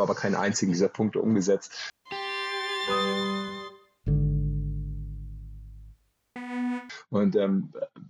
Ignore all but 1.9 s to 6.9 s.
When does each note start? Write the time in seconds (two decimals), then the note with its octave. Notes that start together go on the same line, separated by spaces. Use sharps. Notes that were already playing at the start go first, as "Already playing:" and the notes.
2.12 G4 C6 A6
2.88 G3 B4 D#6
4.06 G#1 D3
6.36 B3